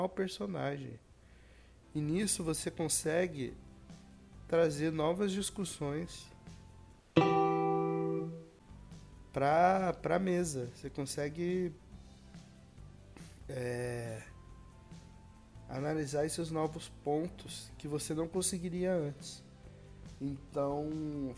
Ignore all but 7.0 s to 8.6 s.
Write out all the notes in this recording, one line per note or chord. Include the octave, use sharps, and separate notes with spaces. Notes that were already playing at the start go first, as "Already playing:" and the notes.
E3 G4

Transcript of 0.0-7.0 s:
o personagem. E nisso você consegue trazer novas discussões